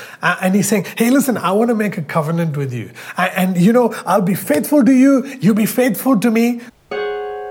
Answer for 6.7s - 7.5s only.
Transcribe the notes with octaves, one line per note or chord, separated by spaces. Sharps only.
G#4 C5 C#5 F#5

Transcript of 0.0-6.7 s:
Uh, and he's saying, Hey, listen, I want to make a covenant with you. and, you know, I'll be faithful to you. You be faithful to me.